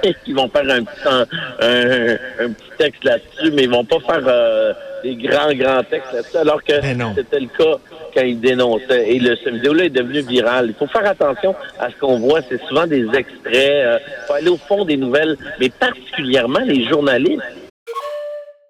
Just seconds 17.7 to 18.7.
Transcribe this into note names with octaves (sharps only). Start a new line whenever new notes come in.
A#4
C#6
D5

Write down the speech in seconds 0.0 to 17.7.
ils vont faire un petit, un, un, petit texte là-dessus, mais ils vont pas faire euh, des grands, grands textes là-dessus, alors que c'était le cas quand ils dénonçaient. Et le, cette vidéo-là est devenue virale. Il faut faire attention à ce qu'on voit. C'est souvent des extraits. Il euh, faut aller au fond des nouvelles, mais particulièrement les journalistes